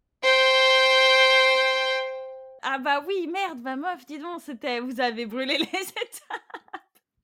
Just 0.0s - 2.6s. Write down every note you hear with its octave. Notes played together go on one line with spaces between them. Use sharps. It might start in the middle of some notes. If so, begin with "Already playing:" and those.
C5 G5